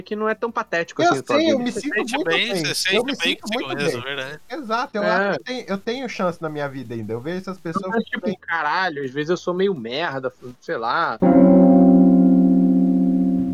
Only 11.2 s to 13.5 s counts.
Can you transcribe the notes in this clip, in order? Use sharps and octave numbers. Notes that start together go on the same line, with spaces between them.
F#3 C4 C#4 E4 F5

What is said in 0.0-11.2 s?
que não é tão patético Eu assim. sei, eu me Você sinto sente muito bem, bem. você Eu sente me bem sinto muito bem. verdade. Exato, eu É. acho que eu tenho, eu tenho chance na minha vida ainda. Eu vejo essas pessoas. Mas, tipo, caralho, às vezes eu sou meio merda, sei lá.